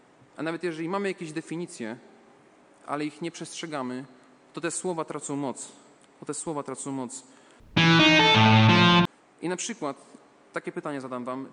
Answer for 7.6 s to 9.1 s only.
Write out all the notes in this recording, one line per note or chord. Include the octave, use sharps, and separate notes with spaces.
E3
D#4
A4
A2
F3